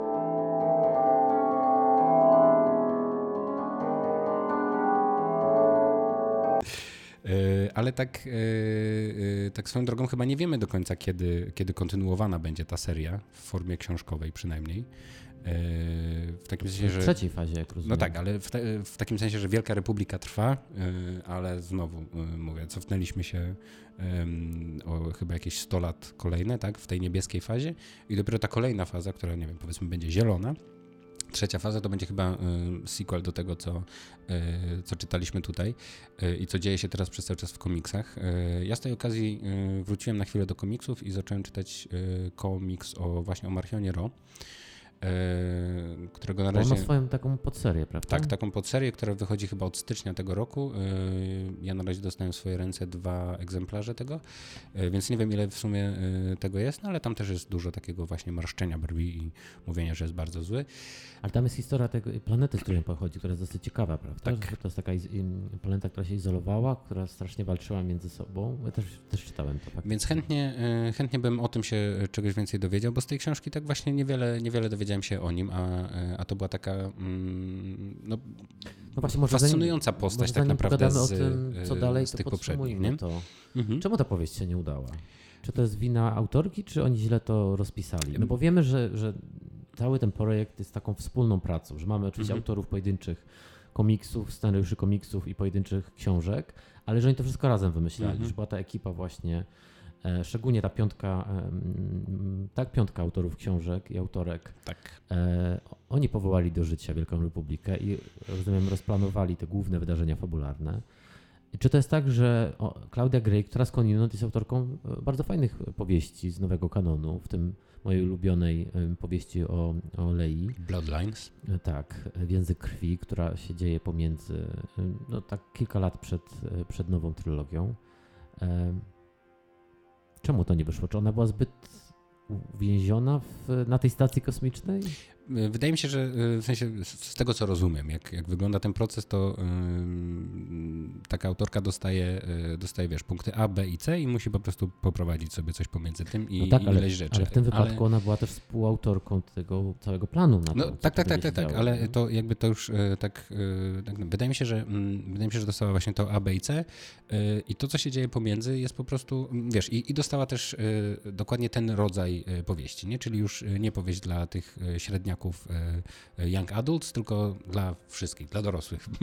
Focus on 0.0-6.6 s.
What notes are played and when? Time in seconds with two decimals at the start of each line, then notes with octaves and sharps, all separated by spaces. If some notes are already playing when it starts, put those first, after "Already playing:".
Already playing: C3 A3 D4 E4
0.14 E3
0.38 C3
0.60 D#3 A3 D#4
0.83 C3
0.94 D4
1.06 C3
1.29 A3 C#4
1.51 C3
1.63 D4
1.75 C3
1.97 E3 B3 E4
2.21 G#3
2.32 D4
2.43 B2
2.66 B2 C#4
2.89 B2
3.11 B2
3.35 G#3 C#4
3.47 C#4
3.57 B3 D4
3.80 D#3 B3 D#4
4.03 B2 D#3 D#4
4.26 G#3 D4
4.49 B3 D4
4.72 G3 C#4
4.95 B3
5.17 E3
5.41 A2 D4
5.49 D#4
5.56 D4
5.63 B3
5.75 C#4
5.86 G3
6.09 A2 D4
6.32 G3
6.44 D#3 D#4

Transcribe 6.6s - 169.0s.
Ale tak, tak swoją drogą chyba nie wiemy do końca, kiedy, kiedy kontynuowana będzie ta seria, w formie książkowej przynajmniej. W takim sensie, że. W trzeciej fazie, jak rozumiem. No tak, ale w, te, w takim sensie, że Wielka Republika trwa, ale znowu mówię, cofnęliśmy się o chyba jakieś 100 lat kolejne, tak, w tej niebieskiej fazie i dopiero ta kolejna faza, która, nie wiem, powiedzmy będzie zielona, Trzecia faza to będzie chyba sequel do tego, co, co czytaliśmy tutaj i co dzieje się teraz przez cały czas w komiksach. Ja z tej okazji wróciłem na chwilę do komiksów i zacząłem czytać komiks o właśnie o Marchionie Ro. E, którego na razie... On ma swoją taką podserię, prawda? Tak, taką podserię, która wychodzi chyba od stycznia tego roku. E, ja na razie dostałem w swoje ręce dwa egzemplarze tego, e, więc nie wiem ile w sumie tego jest, no ale tam też jest dużo takiego właśnie marszczenia brwi i mówienia, że jest bardzo zły. Ale tam jest historia tego planety, z której pochodzi, która jest dosyć ciekawa, prawda? Tak. To jest taka planeta, która się izolowała, która strasznie walczyła między sobą. Ja też, też czytałem to. Więc chętnie, chętnie bym o tym się czegoś więcej dowiedział, bo z tej książki tak właśnie niewiele, niewiele dowiedziałem dowiedziałem się o nim, a, a to była taka mm, no, no właśnie, może fascynująca zanim, postać tak naprawdę z, o tym, co dalej, z tych poprzednich. Nie? To. Mhm. Czemu ta powieść się nie udała? Czy to jest wina autorki, czy oni źle to rozpisali? No bo wiemy, że, że cały ten projekt jest taką wspólną pracą, że mamy oczywiście mhm. autorów pojedynczych komiksów, scenariuszy komiksów i pojedynczych książek, ale że oni to wszystko razem wymyślali, mhm. że była ta ekipa właśnie E, szczególnie ta piątka, tak, piątka autorów książek i autorek. Tak. E, oni powołali do życia Wielką Republikę i rozumiem, rozplanowali te główne wydarzenia fabularne. Czy to jest tak, że Claudia Gray, która skądinąd jest autorką e, bardzo fajnych powieści z nowego kanonu, w tym mojej ulubionej powieści o, o Lei. Bloodlines. Tak, Język krwi, która się dzieje pomiędzy, no tak kilka lat przed, przed nową trylogią. Czemu to nie wyszło? Czy ona była zbyt uwięziona w, na tej stacji kosmicznej? Wydaje mi się, że y, w sensie z tego co rozumiem, jak, jak wygląda ten proces, to yy, taka autorka dostaje, yy, dostaje, wiesz, punkty A, B i C i musi po prostu poprowadzić sobie coś pomiędzy tym i, no tak, i ale, ileś rzeczy. Ale w tym wypadku ale... ona była też współautorką tego całego planu. Na no, to, tak, tak, tak, tak, tak, ale to jakby to już yy, tak, tak, no, wydaje mi się, że mm, wydaje mi się, że dostała właśnie to A, B i C i to, co się dzieje pomiędzy jest po prostu, mm, wiesz, i, i dostała też dokładnie ten rodzaj powieści, nie? Czyli już nie powieść dla tych średniaków E, e, young Adults, tylko dla wszystkich, dla dorosłych